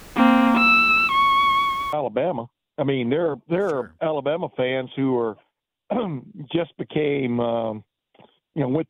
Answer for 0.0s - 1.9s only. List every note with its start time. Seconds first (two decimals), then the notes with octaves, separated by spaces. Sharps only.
0.16 A#3 C4
0.58 E6
1.11 C#6